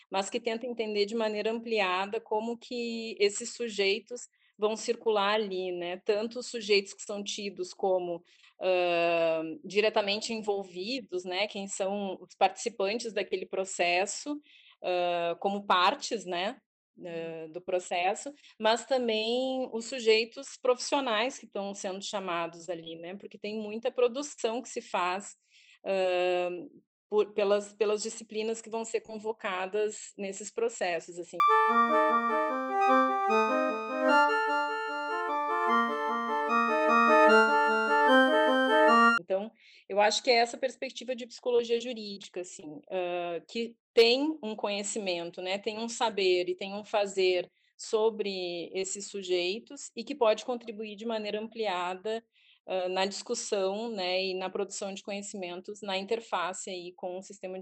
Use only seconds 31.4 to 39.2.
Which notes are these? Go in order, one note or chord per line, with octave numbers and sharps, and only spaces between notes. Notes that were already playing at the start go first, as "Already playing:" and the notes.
Already playing: D6
A4
A#3
D#4 A4
A#3
D#4 A4
C4
G4
D#6
C4 D6
G4
A3 D#6
C4 D#4
A3
C4 D#4
D4 F6
A4 F6
D4 F6
A4
D4
F4 A4
D4 D6
F4 A4
A#3 C6
D4 A4
A#3
D4 A4
A#3 D#6
D#4 A4
A#3 D#6
D#4 A4
A3 F6
D4 A4
A3
D4 A4
C4 G6
D#4 A4
C4
D#4 A4
A#3 F6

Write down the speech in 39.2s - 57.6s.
Então, eu acho que é essa perspectiva de psicologia jurídica, assim, uh, que tem um conhecimento, né, tem um saber e tem um fazer sobre esses sujeitos e que pode contribuir de maneira ampliada uh, na discussão, né, e na produção de conhecimentos na interface aí com o sistema